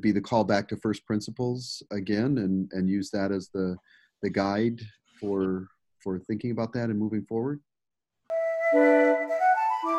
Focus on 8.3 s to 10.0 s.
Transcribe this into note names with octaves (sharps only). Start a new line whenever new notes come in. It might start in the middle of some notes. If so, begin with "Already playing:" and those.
Already playing: E5
D4 B4
E5
F#5
A5
B5
E4 D6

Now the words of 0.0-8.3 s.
be the call back to first principles again and, and use that as the, the guide for, for thinking about that and moving forward?